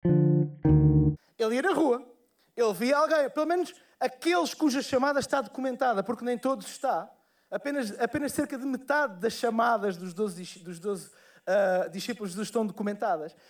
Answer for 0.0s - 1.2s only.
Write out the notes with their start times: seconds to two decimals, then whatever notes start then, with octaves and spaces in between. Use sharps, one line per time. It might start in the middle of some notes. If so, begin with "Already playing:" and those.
0.05 D3 F3
0.65 D2 D3 D#3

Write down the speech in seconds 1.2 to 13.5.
ele ia na rua, ele via alguém, pelo menos aqueles cuja chamada está documentada, porque nem todos está. Apenas, apenas cerca de metade das chamadas dos 12, dos 12 uh, ah, discípulos de Jesus estão documentadas.